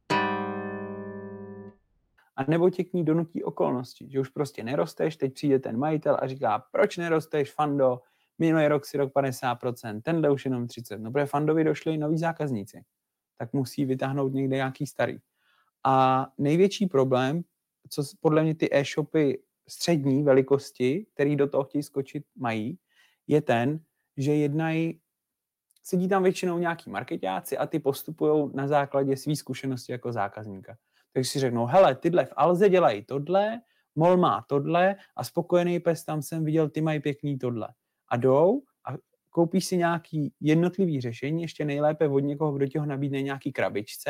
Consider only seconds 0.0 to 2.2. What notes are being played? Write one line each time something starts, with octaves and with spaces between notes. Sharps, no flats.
G#2 G3